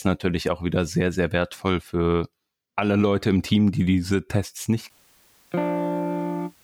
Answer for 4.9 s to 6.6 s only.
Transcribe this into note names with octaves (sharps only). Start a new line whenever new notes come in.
F3 D4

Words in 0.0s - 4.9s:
natürlich auch wieder sehr, sehr wertvoll für alle Leute im Team, die diese Tests nicht